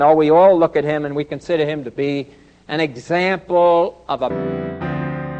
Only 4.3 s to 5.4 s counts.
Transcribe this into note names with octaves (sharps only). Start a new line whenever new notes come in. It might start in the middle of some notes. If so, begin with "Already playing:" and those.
Already playing: F2 D3 G3 B3 E4
D2 D3 F3 C4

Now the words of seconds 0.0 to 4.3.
know, we all look at him and we consider him to be an example of a